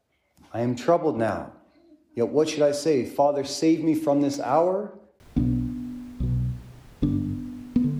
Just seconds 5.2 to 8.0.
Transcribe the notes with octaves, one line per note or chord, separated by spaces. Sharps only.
B1 B2 B3 D4
B1 B2
G#1 G2 D3 B3 D4
B3
D3